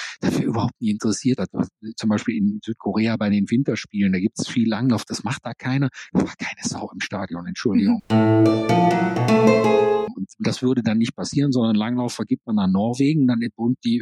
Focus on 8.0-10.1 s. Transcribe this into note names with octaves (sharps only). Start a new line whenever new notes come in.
A2
D5
F3
F#3
B2
A3
C5
G#4